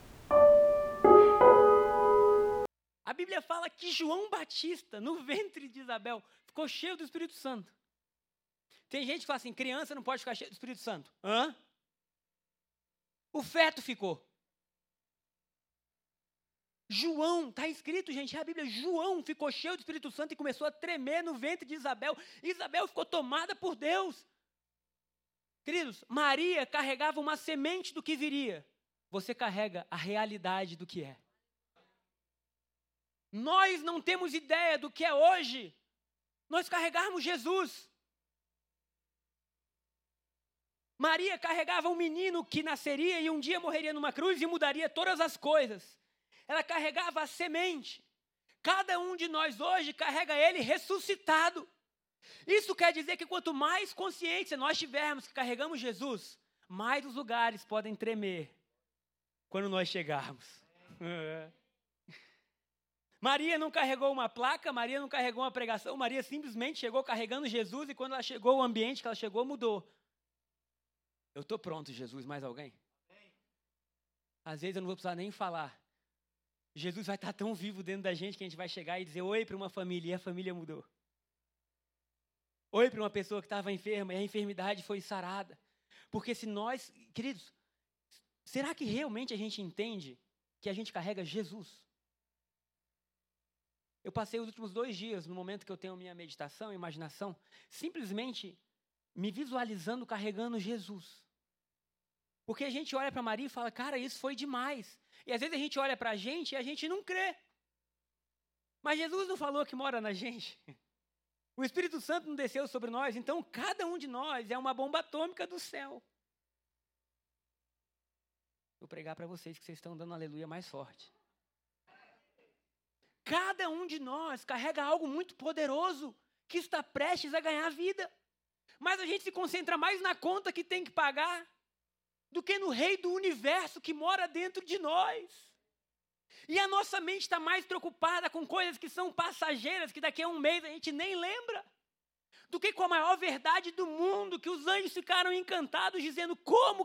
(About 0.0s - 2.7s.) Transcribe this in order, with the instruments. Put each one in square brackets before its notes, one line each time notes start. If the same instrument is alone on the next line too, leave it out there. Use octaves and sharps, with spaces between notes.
[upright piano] D5
G#4
B4